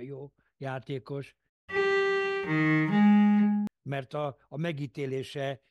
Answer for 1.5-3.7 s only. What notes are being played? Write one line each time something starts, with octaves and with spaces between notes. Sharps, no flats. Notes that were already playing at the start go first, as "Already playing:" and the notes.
G4
D#3
G#3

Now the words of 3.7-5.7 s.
mert a, a megítélése